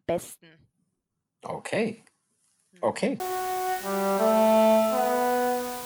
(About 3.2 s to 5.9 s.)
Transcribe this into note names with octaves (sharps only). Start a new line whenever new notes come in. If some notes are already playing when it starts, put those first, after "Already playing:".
Already playing: F#4
G3
A3
B3